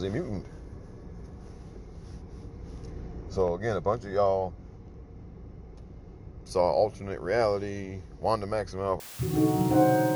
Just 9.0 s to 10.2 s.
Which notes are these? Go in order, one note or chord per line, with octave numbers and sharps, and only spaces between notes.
B2 D3 E3 F#4
D#4 F#4 A4
C3 F#3
B2 D3 G3 D#4 C5 F#5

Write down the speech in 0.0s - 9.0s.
a mutant. So again, a bunch of y'all saw alternate reality, Wanda Maximoff,